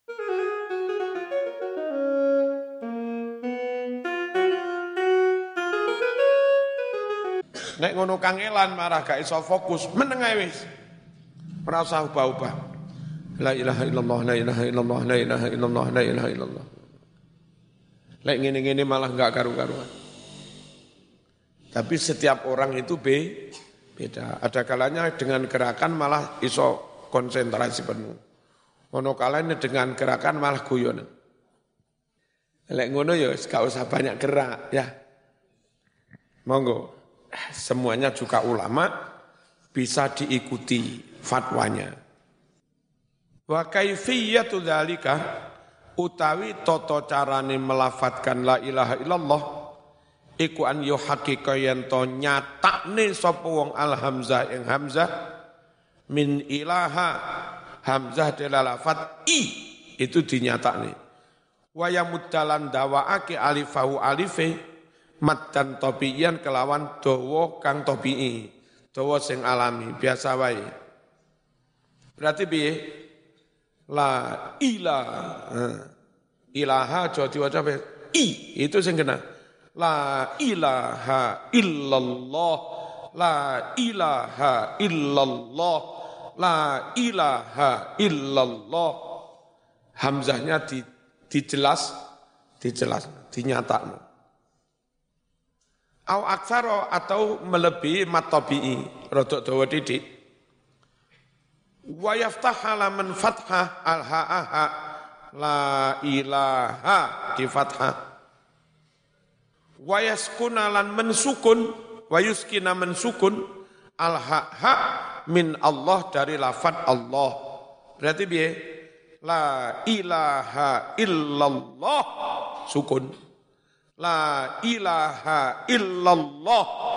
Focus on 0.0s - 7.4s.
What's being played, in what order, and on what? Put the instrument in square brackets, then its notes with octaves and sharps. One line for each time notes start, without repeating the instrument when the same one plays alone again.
[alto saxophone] A#4
G#4
F#4
G#4
F#4
G#4
F#4
F4
C#5
A#4
F#4
D#4
C#4
A#3
B3
F4
F#4
F4
F#4
F4
G#4
A#4
B4
C#5
B4
G#4
G#4
F#4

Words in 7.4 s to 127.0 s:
Nek ngono kangelan marah gak iso fokus, meneng ae wis. Ora usah ubah-ubah. La ilaha illallah, la ilaha illallah, la ilaha illallah, la ilaha illallah. Lek ngene-ngene malah enggak karu-karuan. Tapi setiap orang itu be, beda. Ada kalanya dengan gerakan malah iso konsentrasi penuh. Ono kalanya dengan gerakan malah guyon. Lek ngono ya gak usah banyak gerak ya. Monggo semuanya juga ulama bisa diikuti fatwanya. Wa kaifiyatu dzalika utawi toto carane melafatkan la ilaha illallah iku an yuhaqiqa yen to nyatakne sapa wong al hamzah ing hamzah min ilaha hamzah adalah lafat i itu dinyatakne wa yamuddalan dawaake alifahu alife dan topiyan kelawan dawa kang topi'i dawa sing alami biasa wae. Berarti piye la ilaha ilaha aja diwaca i. Itu sing kena. La ilaha illallah. La ilaha illallah. La ilaha illallah. Hamzahnya di, dijelas dijelas dinyatakno au aksaro atau melebihi matobi'i rodok dawa didik wa yaftah man fathah al ha'aha la ilaha di fathah. Wa yaskuna lan mensukun. Wa yuskina mensukun. Al ha'a min Allah dari lafad Allah. Berarti biye la ilaha illallah. Sukun. La ilaha illallah.